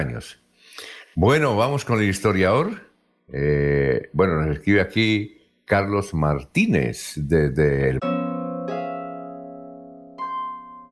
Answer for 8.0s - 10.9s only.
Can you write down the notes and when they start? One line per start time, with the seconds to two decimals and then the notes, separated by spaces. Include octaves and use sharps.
8.02 F3 B3 C#4 C#5 E6
8.68 G#4 E5 F5
10.18 C6 G6